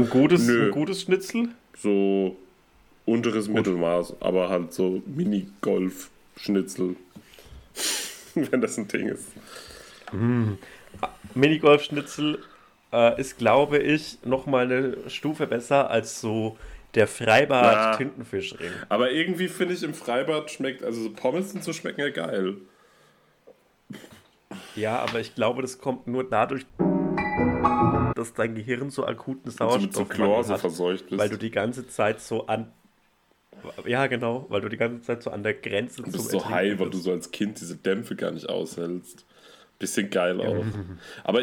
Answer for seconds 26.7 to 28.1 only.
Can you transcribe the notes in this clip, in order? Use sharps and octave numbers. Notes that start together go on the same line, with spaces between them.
E3 F#3 G3 C#4 D#4 F#4
G#5 B6 D7
B1 F2 B2 D#3 B4
G#5 C#6 D#6
A#2 E3 F3
B1 F2